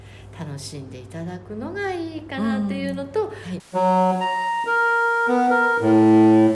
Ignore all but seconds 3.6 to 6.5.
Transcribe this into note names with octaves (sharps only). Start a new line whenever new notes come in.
F#3
A#5
A#4
B3
A#4
A2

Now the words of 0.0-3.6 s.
楽しんでいただくのがいいかなっていうのと、はい。